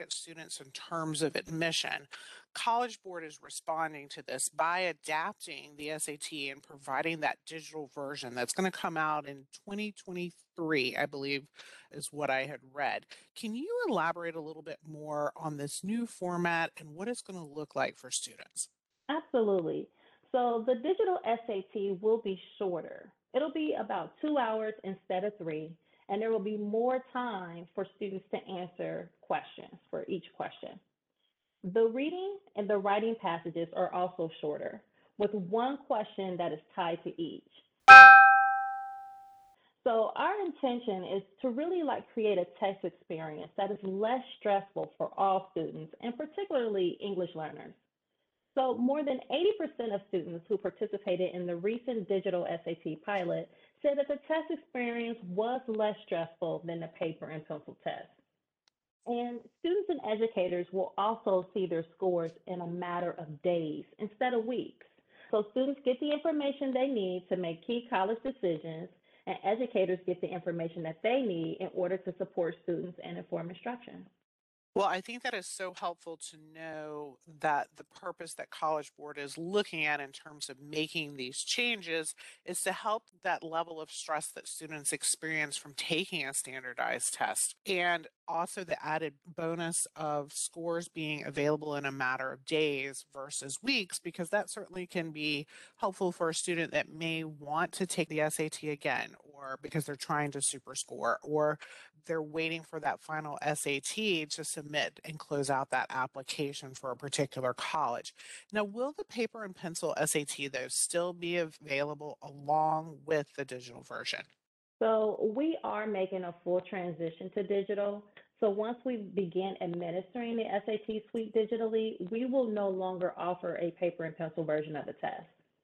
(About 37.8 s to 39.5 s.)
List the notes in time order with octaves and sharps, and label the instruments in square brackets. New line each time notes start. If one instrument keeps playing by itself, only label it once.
[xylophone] G5 E6 G6 D#7